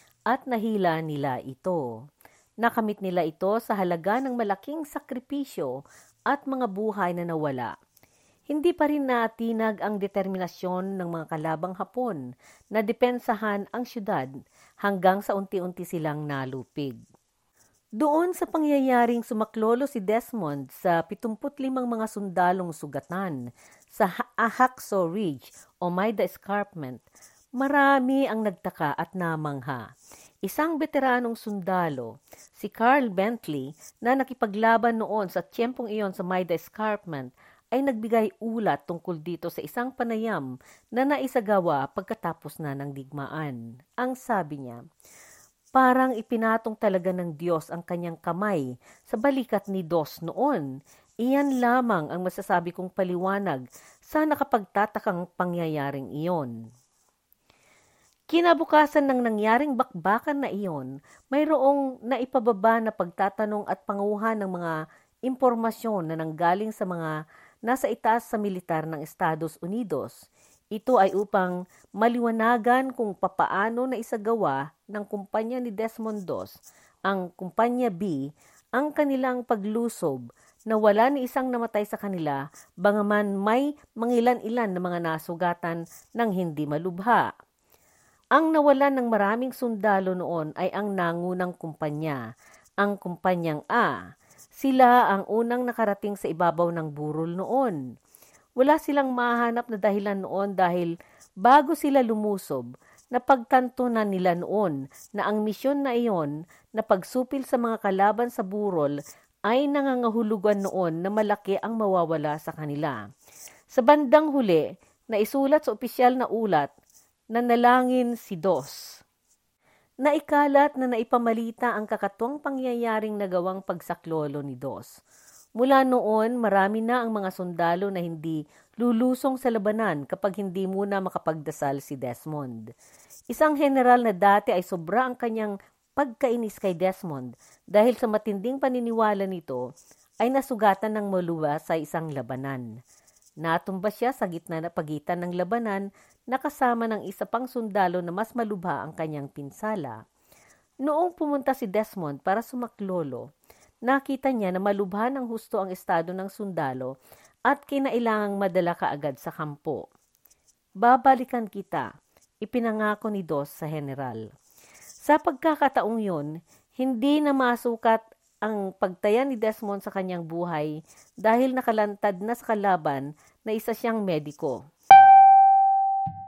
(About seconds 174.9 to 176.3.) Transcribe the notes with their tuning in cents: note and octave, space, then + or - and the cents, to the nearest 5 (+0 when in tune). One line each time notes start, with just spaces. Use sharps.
G5 -10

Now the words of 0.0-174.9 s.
at nahila nila ito. Nakamit nila ito sa halaga ng malaking sakripisyo at mga buhay na nawala. Hindi pa rin natinag ang determinasyon ng mga kalabang Hapon na depensahan ang syudad hanggang sa unti-unti silang nalupig. Doon sa pangyayaring sumaklolo si Desmond sa 75 mga sundalong sugatan sa Ahakso Ridge o Maida Escarpment, marami ang nagtaka at namangha. Isang veteranong sundalo, si Carl Bentley, na nakipaglaban noon sa tiyempong iyon sa Maida Escarpment, ay nagbigay ulat tungkol dito sa isang panayam na naisagawa pagkatapos na ng digmaan. Ang sabi niya, Parang ipinatong talaga ng Diyos ang kanyang kamay sa balikat ni Dos noon. Iyan lamang ang masasabi kong paliwanag sa nakapagtatakang pangyayaring iyon. Kinabukasan ng nangyaring bakbakan na iyon, mayroong naipababa na pagtatanong at panguhan ng mga impormasyon na nanggaling sa mga nasa itaas sa militar ng Estados Unidos. Ito ay upang maliwanagan kung papaano na isagawa ng kumpanya ni Desmond Dos, ang kumpanya B, ang kanilang paglusob na wala ni isang namatay sa kanila, bangaman may mangilan-ilan na mga nasugatan ng hindi malubha. Ang nawalan ng maraming sundalo noon ay ang nangunang kumpanya, ang kumpanyang A. Sila ang unang nakarating sa ibabaw ng burol noon. Wala silang mahanap na dahilan noon dahil bago sila lumusob, napagtanto na nila noon na ang misyon na iyon na pagsupil sa mga kalaban sa burol ay nangangahulugan noon na malaki ang mawawala sa kanila. Sa bandang huli, na isulat sa opisyal na ulat na nalangin si Dos. Naikalat na naipamalita ang kakatuwang pangyayaring nagawang pagsaklolo ni Dos. Mula noon, marami na ang mga sundalo na hindi lulusong sa labanan kapag hindi muna makapagdasal si Desmond. Isang general na dati ay sobra ang kanyang pagkainis kay Desmond dahil sa matinding paniniwala nito ay nasugatan ng maluwa sa isang labanan. Natumba siya sa gitna na pagitan ng labanan na kasama ng isa pang sundalo na mas malubha ang kanyang pinsala. Noong pumunta si Desmond para sumaklolo, nakita niya na malubha ng husto ang estado ng sundalo at kinailangang madala kaagad sa kampo. Babalikan kita, ipinangako ni Dos sa general. Sa pagkakataong yun, hindi na masukat ang pagtaya ni Desmond sa kanyang buhay dahil nakalantad na sa kalaban na isa siyang mediko,